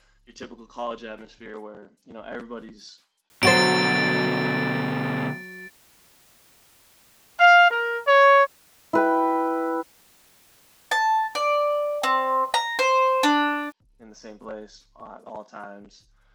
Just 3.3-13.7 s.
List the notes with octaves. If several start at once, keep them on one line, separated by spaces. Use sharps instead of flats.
B2 D3 F#3 F#4 C5 A6 D7
F5
A#4
C#5
E4 B4 G5
A5
D5
C4
A#5
C5
D4